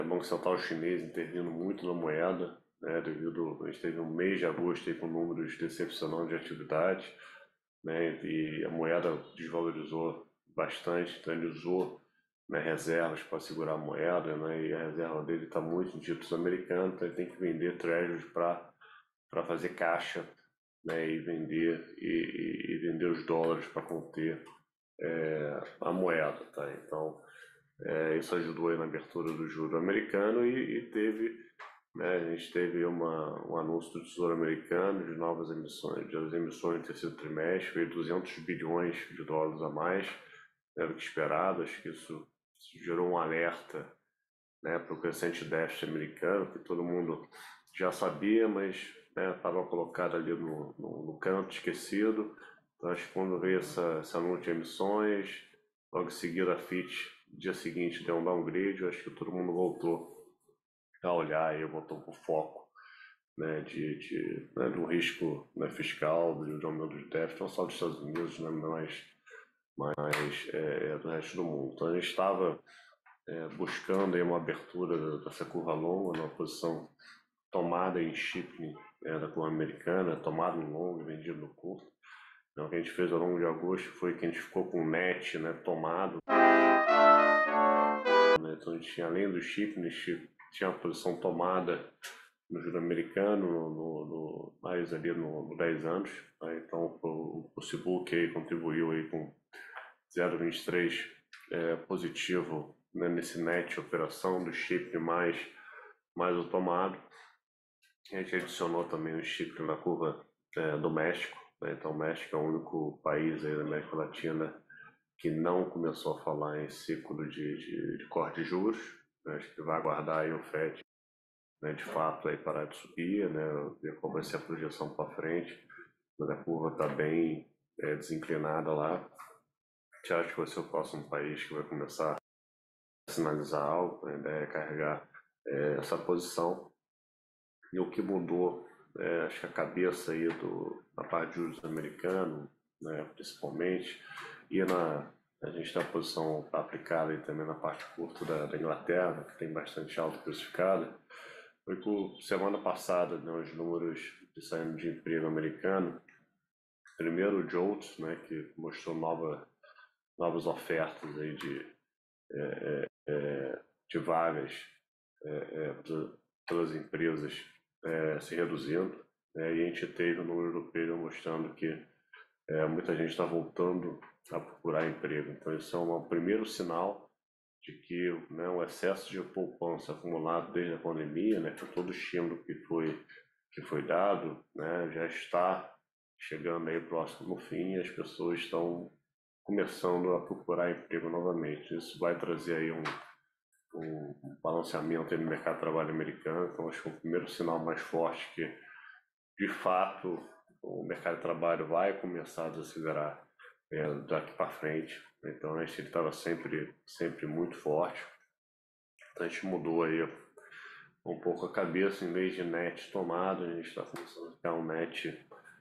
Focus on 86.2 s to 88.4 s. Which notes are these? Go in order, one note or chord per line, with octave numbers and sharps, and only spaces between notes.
G#3 C4 E4 G4 D#5
A3 D4 F4 E5
D#5
A3 D4 F#4 C#5
C5
G#3 B3 E4 G4 B4